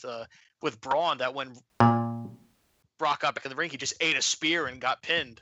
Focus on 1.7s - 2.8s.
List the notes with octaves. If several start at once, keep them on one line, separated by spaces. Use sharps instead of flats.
A#2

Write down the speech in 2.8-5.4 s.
Brock got back in the ring, he just ate a spear and got pinned.